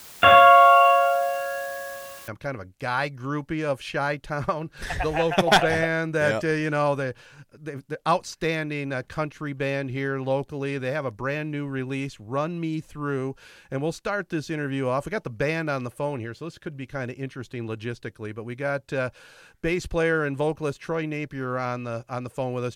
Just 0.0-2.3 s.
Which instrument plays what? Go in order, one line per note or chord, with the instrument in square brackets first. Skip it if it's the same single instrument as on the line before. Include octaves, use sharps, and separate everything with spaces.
[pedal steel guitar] C#5 F5